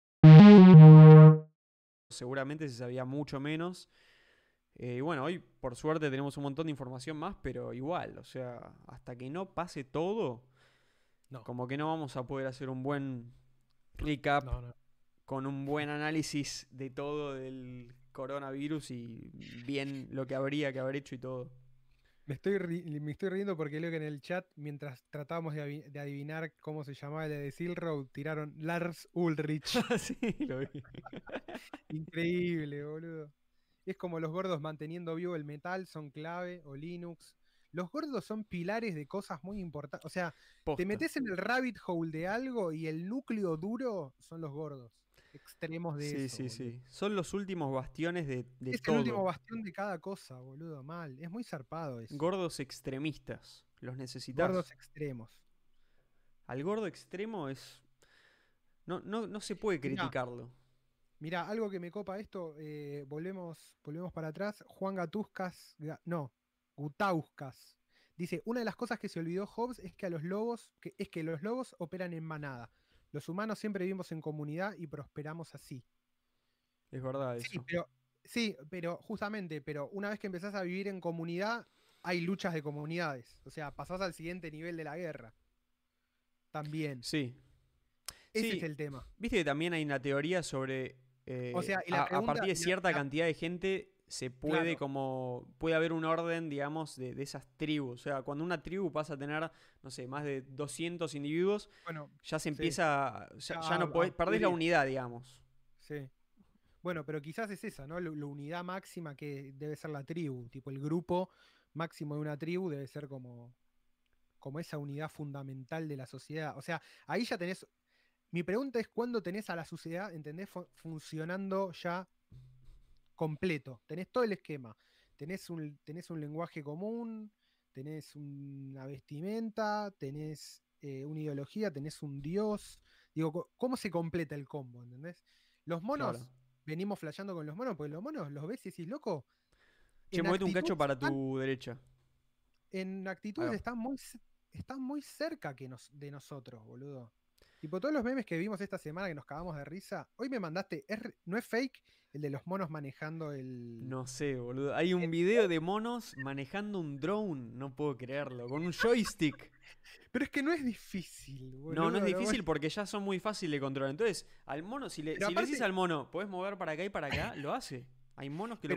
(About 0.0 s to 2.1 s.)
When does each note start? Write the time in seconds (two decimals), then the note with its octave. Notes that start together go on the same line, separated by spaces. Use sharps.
0.23 D#3
0.40 G#3
0.58 F#3
0.74 D#3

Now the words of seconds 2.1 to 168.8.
seguramente se sabía mucho menos. Eh, y bueno, hoy por suerte tenemos un montón de información más, pero igual, o sea, hasta que no pase todo, No. como que no vamos a poder hacer un buen recap No, no. con un buen análisis de todo del coronavirus y bien lo que habría que haber hecho y todo. Me estoy, ri- me estoy riendo porque leo que en el chat, mientras tratábamos de, de adivinar cómo se llamaba el de Silk Road, tiraron Lars Ulrich. sí, lo vi. Increíble, boludo. Es como los gordos manteniendo vivo el metal, son clave, o Linux. Los gordos son pilares de cosas muy importantes. O sea, Posta. te metes en el rabbit hole de algo y el núcleo duro son los gordos. Extremos de Sí, eso. sí, boludo. sí. Son los últimos bastiones de, de Es todo. el último bastión de cada cosa, boludo. Mal. Es muy zarpado eso. Gordos extremistas. Los necesitas. gordos extremos. Al gordo extremo es. No, no, no se puede criticarlo. Mira, algo que me copa esto, eh, volvemos, volvemos para atrás. Juan Gatuscas, Ga- no, Gutauskas. Dice, una de las cosas que se olvidó Hobbes es que a los lobos, que, es que los lobos operan en manada. Los humanos siempre vivimos en comunidad y prosperamos así. Es verdad Sí, eso. pero Sí, pero justamente, pero una vez que empezás a vivir en comunidad, hay luchas de comunidades. O sea, pasás al siguiente nivel de la guerra. También. Sí. Ese Sí. es el tema. Viste que también hay una teoría sobre. eh, O sea, y la a, partir de cierta la- cantidad de gente se puede Claro. como. Puede haber un orden, digamos, de, de esas tribus. O sea, cuando una tribu pasa a tener, no sé, más de 200 individuos, Bueno, ya se empieza. Ya, Ya ya a- no podés. a Perdés la unidad, digamos. sí. Bueno, pero quizás es esa, ¿no? La, la unidad máxima que debe ser la tribu. Tipo, el grupo máximo de una tribu debe ser como, como esa unidad fundamental de la sociedad. O sea, ahí ya tenés. Mi pregunta es cuándo tenés a la sociedad, ¿entendés? Fu- funcionando ya completo. Tenés todo el esquema. Tenés un, tenés un lenguaje común, tenés una vestimenta, tenés eh, una ideología, tenés un dios. Digo, ¿cómo se completa el combo? ¿Entendés? Los monos, Claro. venimos flasheando con los monos, porque los monos los ves y decís, loco. Che, en movete un cacho para están- tu derecha. En actitudes están muy, están muy cerca que nos, de nosotros, boludo. Tipo, todos los memes que vimos esta semana que nos cagamos de risa. Hoy me mandaste, ¿es ¿no es fake el de los monos manejando el. No sé, boludo. Hay un video de monos manejando un drone. No puedo creerlo. Con un joystick. Pero es que no es difícil, boludo. No, no es difícil porque ya son muy fáciles de controlar. Entonces, al mono, si le, si le decís al mono, podés mover para acá y para acá, lo hace. Hay monos que lo